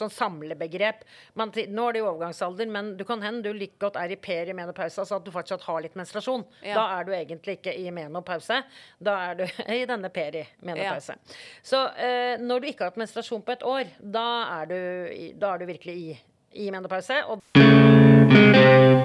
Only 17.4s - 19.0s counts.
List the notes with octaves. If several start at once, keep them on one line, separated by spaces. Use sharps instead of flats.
C#3 A3
C3 G#3
C3 C4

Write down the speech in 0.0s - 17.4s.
sånn samlebegrep. Man, nå er det jo overgangsalder, men du kan hende du like godt er i perimenopause, altså at du fortsatt har litt menstruasjon. Da er du egentlig ikke i menopause. Da er du i denne perimenopause. Så eh, når du ikke har hatt menstruasjon på et år, da er du, da er du virkelig i, i menopause. Og